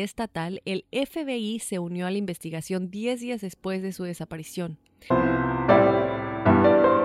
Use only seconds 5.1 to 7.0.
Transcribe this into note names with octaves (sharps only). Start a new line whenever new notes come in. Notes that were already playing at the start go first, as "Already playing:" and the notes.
Already playing: C2 C3 F3 B3 E4 C5
A2 G3 C4 E4 D5
G2 E3 G3 B3 E5
D5
C5